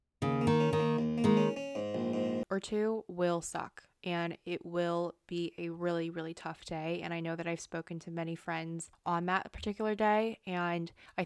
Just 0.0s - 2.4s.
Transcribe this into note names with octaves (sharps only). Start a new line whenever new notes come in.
D#2 C#3
A#3
D#3
C#4
D#3
A#3
D#2
A#3
D#3 G#3
C#4
C#4
G#2
A#1
G#2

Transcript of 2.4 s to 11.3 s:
or two will suck and it will be a really, really tough day. And I know that I've spoken to many friends on that particular day, and I